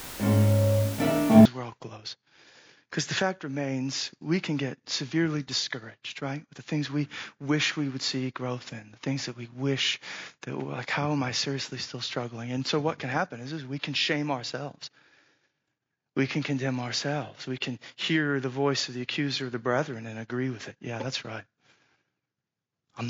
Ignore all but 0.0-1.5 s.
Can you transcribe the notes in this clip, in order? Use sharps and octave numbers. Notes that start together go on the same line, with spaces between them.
G#2 C#4
D#3 D4 E5
G#2 D3 D#3 A3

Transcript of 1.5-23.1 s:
is where I'll close. Because the fact remains, we can get severely discouraged, right? With the things we wish we would see growth in, the things that we wish that, like, how am I seriously still struggling? And so what can happen is, is we can shame ourselves. We can condemn ourselves. We can hear the voice of the accuser of the brethren and agree with it. Yeah, that's right. I'm